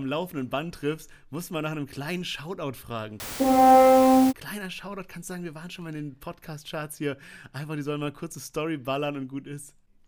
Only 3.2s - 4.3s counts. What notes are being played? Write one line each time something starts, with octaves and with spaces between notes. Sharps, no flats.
C4